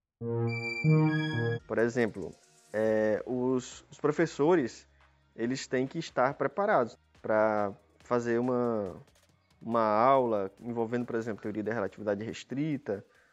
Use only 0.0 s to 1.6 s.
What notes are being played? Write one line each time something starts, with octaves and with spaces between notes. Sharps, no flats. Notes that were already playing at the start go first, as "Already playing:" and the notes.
A#2
D7
D#3
G#6
A#2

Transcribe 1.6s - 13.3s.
Por exemplo, é, os, os professores eles têm que estar preparados para fazer uma, uma aula envolvendo, por exemplo, teoria da relatividade restrita,